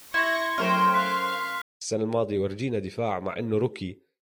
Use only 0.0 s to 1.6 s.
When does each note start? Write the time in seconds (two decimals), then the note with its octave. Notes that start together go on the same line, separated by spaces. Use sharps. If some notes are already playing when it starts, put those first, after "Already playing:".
0.14 E4 C6 C#6 G#6 A#6
0.58 F#3 A3 C#4 A#4 C5 G5 F6
0.94 F5 F#6 B6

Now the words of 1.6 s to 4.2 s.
السنة الماضية ورجينا دفاع مع إنه روكي